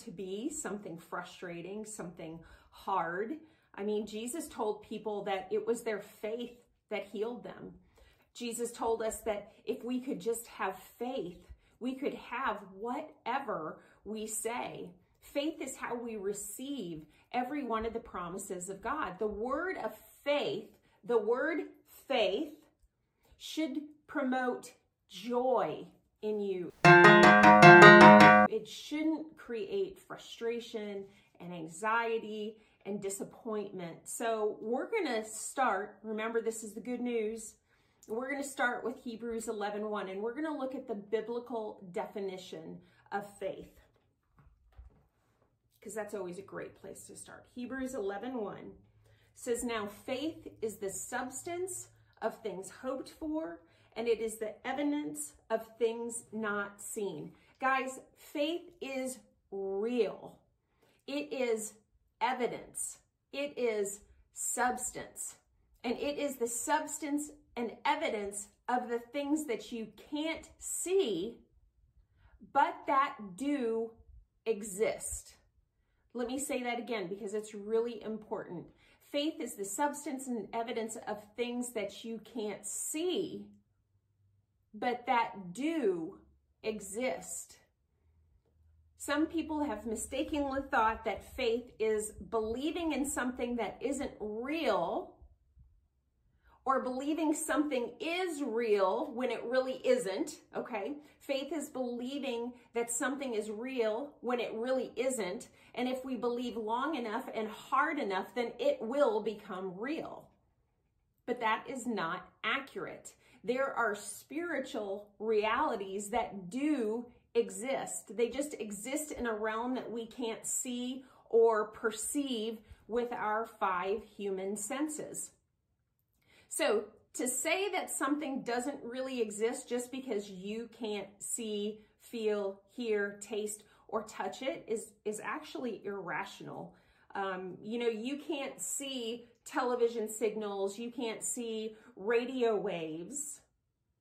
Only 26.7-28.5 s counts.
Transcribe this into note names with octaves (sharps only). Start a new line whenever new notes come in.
F3
G#3
G#2
G#2
F3
G#3
G#2
G#2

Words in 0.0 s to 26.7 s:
to be something frustrating, something hard. I mean, Jesus told people that it was their faith that healed them. Jesus told us that if we could just have faith, we could have whatever we say. Faith is how we receive every one of the promises of God. The word of faith, the word faith should promote joy in you.